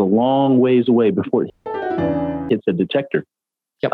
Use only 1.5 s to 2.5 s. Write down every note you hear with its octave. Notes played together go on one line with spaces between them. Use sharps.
A4
G4
F#4
E4
E2 C#3 E3 D4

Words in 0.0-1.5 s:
a long ways away before it